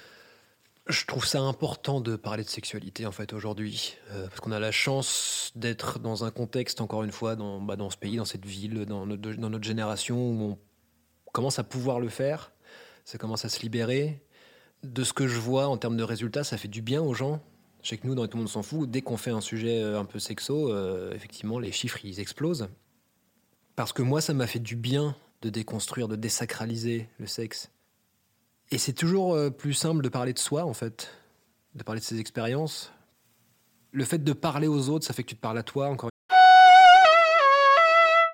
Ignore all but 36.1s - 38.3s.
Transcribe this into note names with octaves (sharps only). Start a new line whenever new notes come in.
F#5
E5
C#5
E5